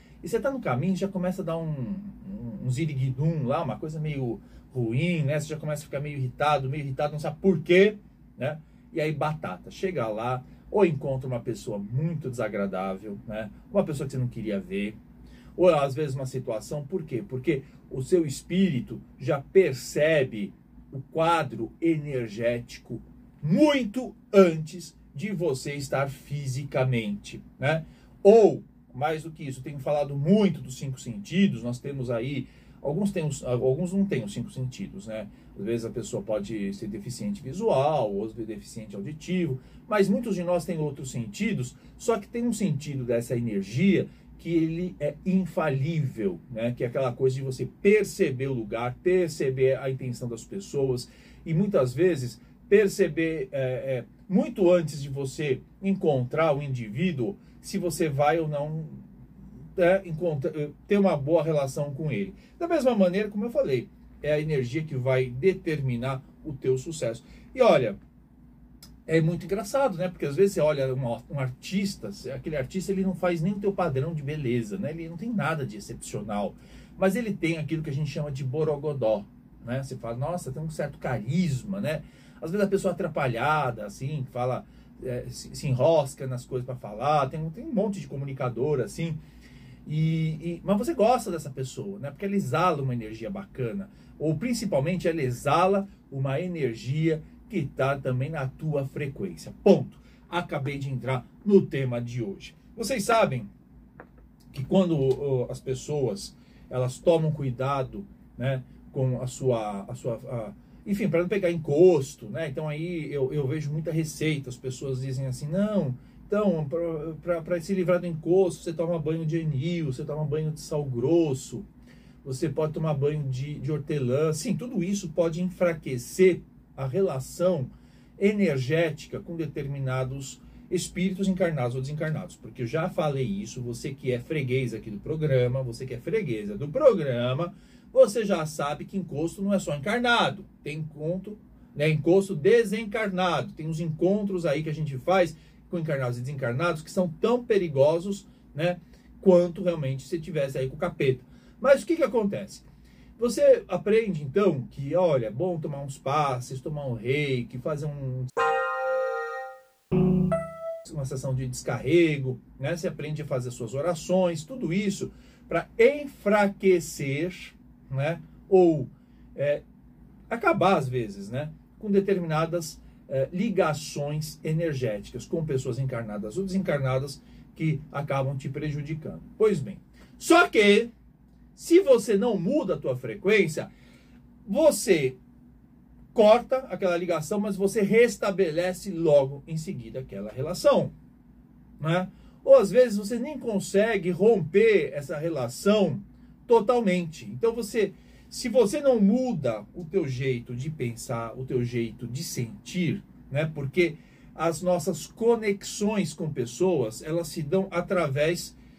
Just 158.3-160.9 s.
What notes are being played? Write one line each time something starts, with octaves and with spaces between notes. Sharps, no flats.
A#4 C5 G5 D#6 F6 A#6
A1 D#2 F#3
E5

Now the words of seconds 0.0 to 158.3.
E você está no caminho já começa a dar um, um, um ziriguidum lá, uma coisa meio ruim, né? Você já começa a ficar meio irritado, meio irritado, não sabe por quê, né? E aí, batata, chega lá, ou encontra uma pessoa muito desagradável, né? Uma pessoa que você não queria ver, ou às vezes uma situação, por quê? Porque o seu espírito já percebe o quadro energético muito antes de você estar fisicamente, né? Ou, mais do que isso, tenho falado muito dos cinco sentidos, nós temos aí, alguns, têm alguns não têm os cinco sentidos, né? Às vezes a pessoa pode ser deficiente visual, ou deficiente auditivo, mas muitos de nós têm outros sentidos, só que tem um sentido dessa energia que ele é infalível, né? Que é aquela coisa de você perceber o lugar, perceber a intenção das pessoas, e muitas vezes perceber é, é, muito antes de você encontrar o indivíduo se você vai ou não é, ter uma boa relação com ele. Da mesma maneira, como eu falei, é a energia que vai determinar o teu sucesso. E olha, é muito engraçado, né? Porque às vezes você olha um, artista, aquele artista ele não faz nem o teu padrão de beleza, né? Ele não tem nada de excepcional, mas ele tem aquilo que a gente chama de borogodó, né? Você fala, nossa, tem um certo carisma, né? Às vezes a pessoa atrapalhada, assim, fala, é, se, se, enrosca nas coisas para falar, tem, tem um monte de comunicador, assim. E, e, mas você gosta dessa pessoa, né? Porque ela exala uma energia bacana. Ou principalmente ela exala uma energia que está também na tua frequência. Ponto. Acabei de entrar no tema de hoje. Vocês sabem que quando as pessoas elas tomam cuidado, né, com a sua a sua enfim, para não pegar encosto, né? Então aí eu, eu vejo muita receita, as pessoas dizem assim, não, então, para se livrar do encosto, você toma banho de enil, você toma banho de sal grosso, você pode tomar banho de, de hortelã. Sim, tudo isso pode enfraquecer a relação energética com determinados espíritos encarnados ou desencarnados. Porque eu já falei isso, você que é freguês aqui do programa, você que é freguesa do programa, você já sabe que encosto não é só encarnado, tem encontro, né, encosto desencarnado. Tem os encontros aí que a gente faz com encarnados e desencarnados que são tão perigosos, né, quanto realmente se tivesse aí com o capeta. Mas o que que acontece? Você aprende então que, olha, é bom tomar uns passes, tomar um reiki, fazer um,